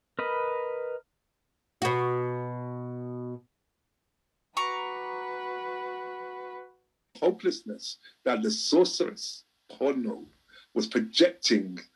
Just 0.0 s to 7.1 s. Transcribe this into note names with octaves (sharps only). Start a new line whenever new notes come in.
A#4 B4 D#5 B5
B2 F#4
F#4 B4 A#5 C#6 D6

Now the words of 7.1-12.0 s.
hopelessness that the sorceress, Pono, was projecting